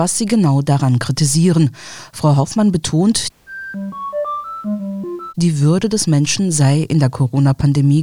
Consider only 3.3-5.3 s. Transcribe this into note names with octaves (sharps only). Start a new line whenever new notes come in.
G6
G3
C#6
D5
D6
E6
G#3
G3
F4
E6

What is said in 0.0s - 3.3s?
was sie genau genau daran kritisieren. Frau Hoffmann betont,